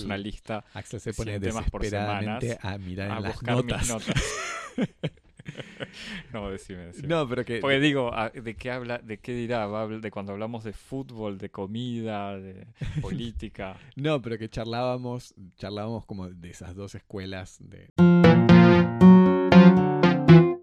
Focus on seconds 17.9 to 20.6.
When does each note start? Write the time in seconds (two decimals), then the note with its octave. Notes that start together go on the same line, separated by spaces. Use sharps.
17.98 F3
18.24 A#2 E3
18.49 A#2 F3
18.75 A#2
19.01 F#3
19.26 C#4
19.52 F3 F#3
19.77 D3
20.03 F3 C4
20.28 E3 F4